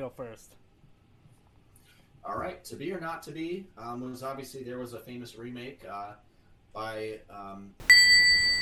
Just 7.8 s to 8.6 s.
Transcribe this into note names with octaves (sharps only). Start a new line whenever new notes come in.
B6